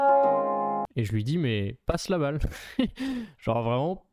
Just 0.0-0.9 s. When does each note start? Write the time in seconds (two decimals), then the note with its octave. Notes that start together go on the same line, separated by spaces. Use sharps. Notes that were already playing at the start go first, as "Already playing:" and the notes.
Already playing: C#4
0.08 F4
0.23 D#3 G#3 C4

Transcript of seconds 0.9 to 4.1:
et je lui dis mais passe la balle, genre vraiment